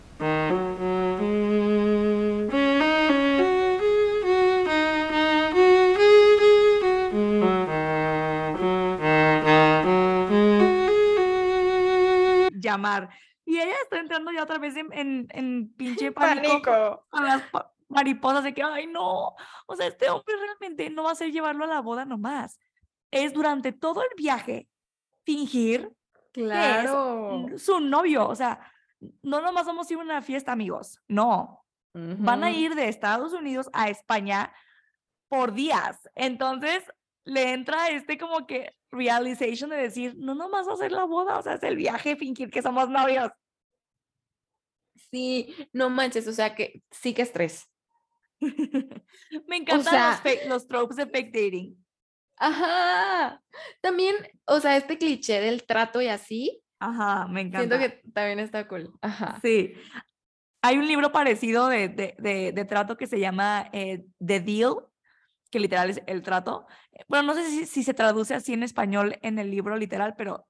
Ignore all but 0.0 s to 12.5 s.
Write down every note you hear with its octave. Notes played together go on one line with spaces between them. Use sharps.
D#3
F#3
F#3
G#3
C#4
D#4
C#4
F#4
G#4
F#4
D#4
D#4
F#4
G#4
G#4
F#4
G#3
F#3
D#3
F#3
D#3
D#3
F#3
G#3
F#4
G#4
F#4